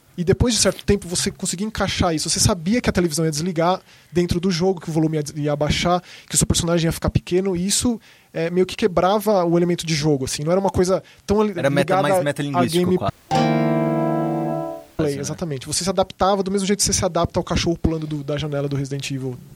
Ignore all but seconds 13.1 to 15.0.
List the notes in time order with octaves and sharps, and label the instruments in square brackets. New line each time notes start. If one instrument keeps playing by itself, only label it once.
[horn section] D3 E4 [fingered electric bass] D#3 [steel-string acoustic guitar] F3 A#3 [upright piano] G5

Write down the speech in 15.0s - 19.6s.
quase, né? Exatamente. Você se adaptava do mesmo jeito que você se adapta ao cachorro pulando do- da janela do Resident Evil